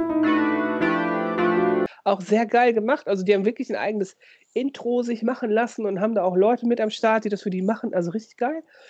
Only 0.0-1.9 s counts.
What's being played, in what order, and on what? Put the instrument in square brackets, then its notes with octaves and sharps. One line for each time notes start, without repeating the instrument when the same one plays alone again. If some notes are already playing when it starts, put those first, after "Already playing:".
Already playing: [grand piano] E4
D#4
[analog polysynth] A3 D4 F#4 B4
[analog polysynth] F3 A3 D4 G4 B4 [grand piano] E4
[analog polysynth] F3 A3 D4 G4 B4 [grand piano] F4
[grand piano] F#4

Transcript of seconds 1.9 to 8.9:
Auch sehr geil gemacht. Also die haben wirklich ein eigenes Intro sich machen lassen und haben da auch Leute mit am Start, die das für die machen. Also richtig geil.